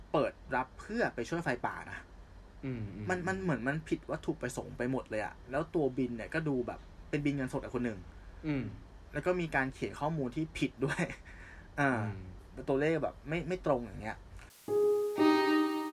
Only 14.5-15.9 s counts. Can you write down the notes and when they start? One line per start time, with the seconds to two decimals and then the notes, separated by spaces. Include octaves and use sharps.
14.68 G#4
15.18 D#4 G4